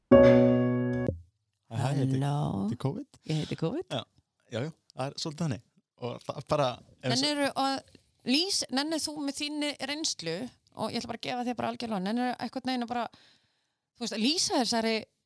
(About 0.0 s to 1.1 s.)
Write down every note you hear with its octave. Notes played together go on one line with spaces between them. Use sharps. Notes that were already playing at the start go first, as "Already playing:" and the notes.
B2 C#5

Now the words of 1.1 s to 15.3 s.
Halló, þetta er COVID? Ég heiti COVID. Já, já, það er svolítið þannig. Og það bara Nennir að lýs, nennir þú með þínni reynslu? Og ég ætla bara að gefa þér bara algjörlega nennir eitthvað neginn að bara þú veist, að lýsa þessari